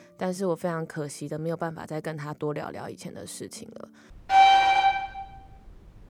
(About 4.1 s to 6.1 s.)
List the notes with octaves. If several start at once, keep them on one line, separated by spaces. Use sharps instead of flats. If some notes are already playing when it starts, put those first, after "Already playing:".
G5